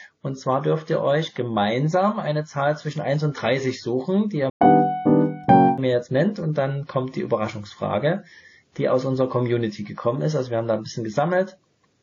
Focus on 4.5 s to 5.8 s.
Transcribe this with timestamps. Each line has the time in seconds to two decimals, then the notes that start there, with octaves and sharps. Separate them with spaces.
4.61 D#3 G3 B3 D4 F#5
5.05 D#3 G3 B3 D4
5.48 C#3 F#3 A#3 G5